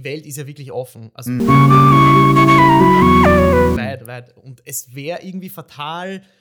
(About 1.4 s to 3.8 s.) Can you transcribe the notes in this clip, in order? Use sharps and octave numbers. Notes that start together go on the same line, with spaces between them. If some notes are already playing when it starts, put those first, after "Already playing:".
Already playing: G3 A#3
C#3 C#6
G3 D6
E4 C#6
G3
E4 C#6
C#6
E4 B5
A#5
F#3 B5
E2 C#6
E2 D5
C#5
F#3
B4